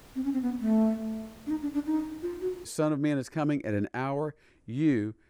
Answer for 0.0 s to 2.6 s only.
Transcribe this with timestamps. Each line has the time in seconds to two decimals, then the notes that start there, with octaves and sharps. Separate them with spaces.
0.15 C4
0.24 C#4
0.33 C4
0.42 B3
0.60 A3
1.47 D4
1.50 D#4
1.63 D4
1.74 D4
1.86 D#4
2.22 F4
2.41 F#4